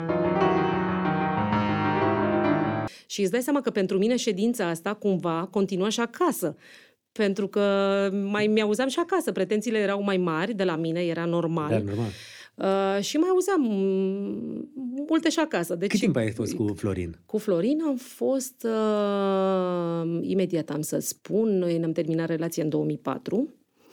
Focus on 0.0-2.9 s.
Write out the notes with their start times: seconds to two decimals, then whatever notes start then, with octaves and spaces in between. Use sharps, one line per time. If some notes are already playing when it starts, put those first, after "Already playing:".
Already playing: E3
0.08 F#2 D#4 F4
0.24 F#2
0.35 G4
0.40 D#3 E4 F#4
0.57 D#3
0.73 F#2
0.88 F#2
1.05 D#3
1.21 D#3
1.37 G#2
1.52 G#2
1.69 D#3
1.84 D#3
1.95 G4
2.01 G#2 E4 F#4
2.16 G#2 E4
2.22 D#4 F4
2.32 D#3
2.44 D#3 D4 E4
2.64 A2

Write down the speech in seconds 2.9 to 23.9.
Și îți dai seama că pentru mine ședința asta cumva continua și acasă. Pentru că mai mi-auzeam și acasă, pretențiile erau mai mari de la mine, era normal. Da, normal. Uh, și mai auzeam mm, multe și acasă. Deci, Cât timp ai fost cu Florin? cu Florin am fost, uh, imediat am să spun, noi ne-am terminat relația în 2004